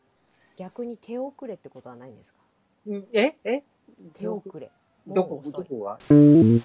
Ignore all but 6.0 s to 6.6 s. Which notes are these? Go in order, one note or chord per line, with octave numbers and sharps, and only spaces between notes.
D3
E3
A2
A#2